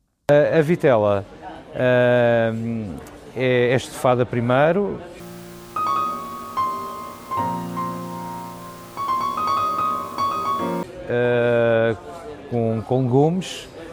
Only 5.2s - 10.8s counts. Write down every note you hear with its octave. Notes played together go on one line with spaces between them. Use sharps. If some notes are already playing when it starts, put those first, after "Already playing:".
Already playing: A#2 F3
D#6
C#6
D#6
C6
C6
A#2 F3 C4 A#5
C6
C#6
C6
C#6
D#6
C#6
D#6
D#6
C#6
D#6
C#6
F3 A#3 C#4